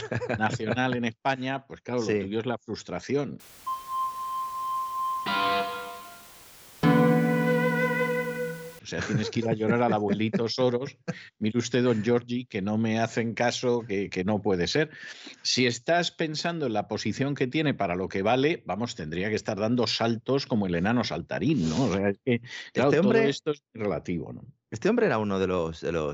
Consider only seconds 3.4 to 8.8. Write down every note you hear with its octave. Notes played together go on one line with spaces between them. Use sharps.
C6
B4 F5
D3 E3 A#3 B3 C#4 B4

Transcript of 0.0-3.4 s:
nacional en España, pues claro, lo tuyo es la frustración.